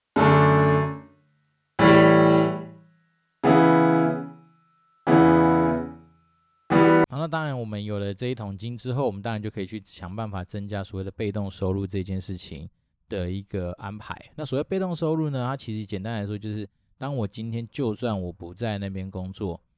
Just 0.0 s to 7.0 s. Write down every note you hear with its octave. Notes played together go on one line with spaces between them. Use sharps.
F#2 D3 A3 D4
A2 E3 G3
C#3 E3 B3 E4
E2 C#3 E3 B3 E4
E3 G3 B3 F#4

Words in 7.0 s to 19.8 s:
好，那当然我们有了这一桶金之后，我们当然就可以去想办法增加所谓的被动收入这件事情的一个安排。那所谓被动收入呢，它其实简单来说就是。当我今天就算我不在那边工作，